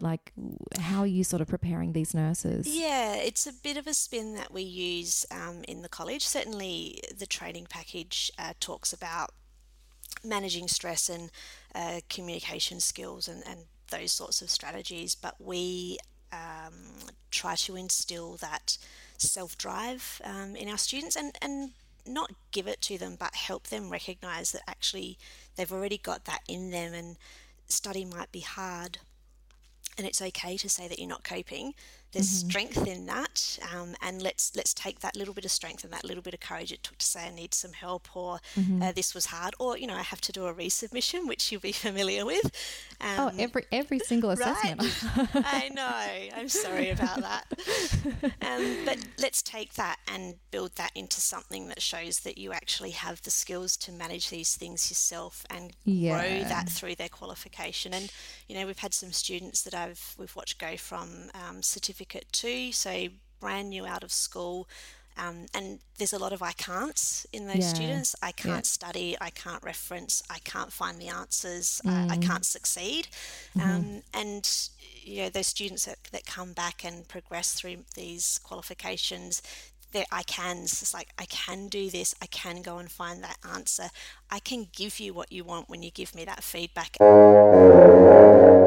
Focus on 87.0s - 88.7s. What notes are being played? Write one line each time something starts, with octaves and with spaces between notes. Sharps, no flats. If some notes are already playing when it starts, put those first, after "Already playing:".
Already playing: G#2
F#2
F2
F#2
G#2
F#2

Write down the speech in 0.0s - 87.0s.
Like how are you sort of preparing these nurses? Yeah, it's a bit of a spin that we use um, in the college. Certainly, the training package uh, talks about managing stress and uh, communication skills and, and those sorts of strategies, but we um, try to instill that self drive um, in our students and, and not give it to them, but help them recognize that actually they've already got that in them and study might be hard and it's okay to say that you're not coping. There's strength in that, um, and let's let's take that little bit of strength and that little bit of courage it took to say I need some help, or uh, this was hard, or you know I have to do a resubmission, which you'll be familiar with. Um, Oh, every every single assessment. Right. I know. I'm sorry about that. Um, but let's take that and build that into something that shows that you actually have the skills to manage these things yourself and Yeah. grow that through their qualification. And you know, we've had some students that I've we've watched go from um, certificate two, so brand new out of school. Um, and there's a lot of I can'ts in those Yeah. students. I can't Yeah. study, I can't reference, I can't find the answers, I, I can't succeed. Um, and you know, those students that, that come back and progress through these qualifications, they're I cans. It's like I can do this. I can go and find that answer. I can give you what you want when you give me that feedback.